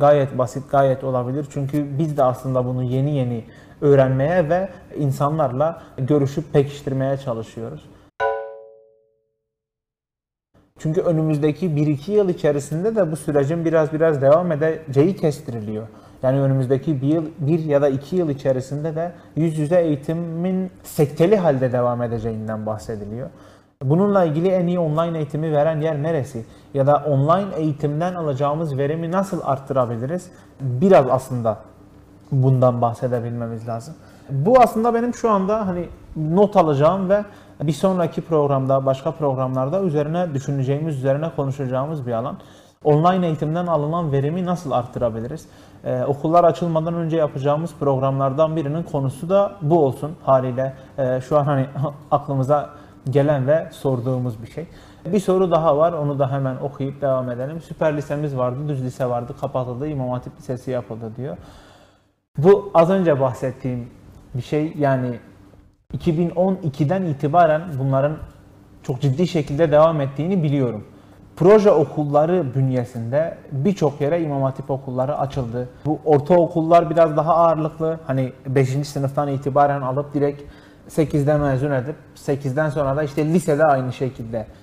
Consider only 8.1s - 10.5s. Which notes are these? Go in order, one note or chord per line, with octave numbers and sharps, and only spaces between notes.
A4 C#5 F5 G5 B5 F#6